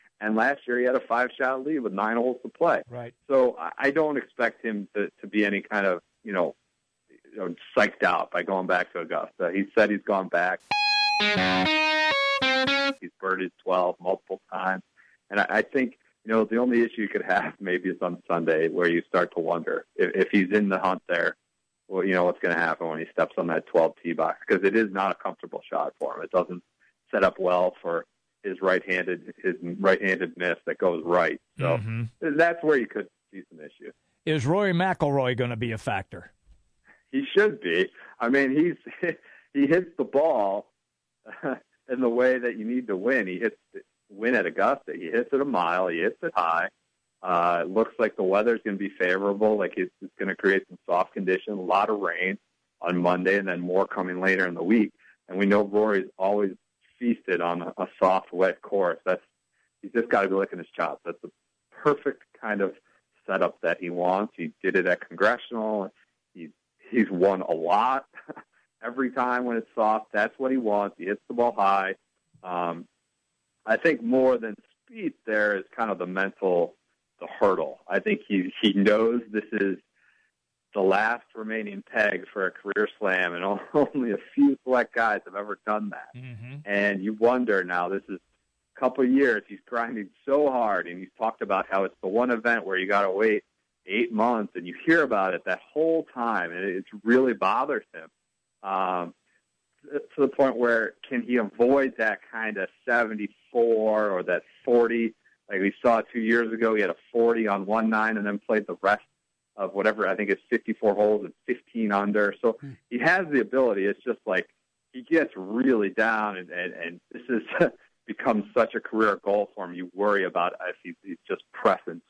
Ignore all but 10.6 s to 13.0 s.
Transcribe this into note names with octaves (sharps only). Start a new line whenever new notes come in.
G#5
G#3
F#2
D#4
C#5
C4
C#4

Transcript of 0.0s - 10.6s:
And last year he had a five shot lead with nine holes to play. Right. So I- don't expect him to, to be any kind of, you know, you know, psyched out by going back to Augusta. He said he's gone back.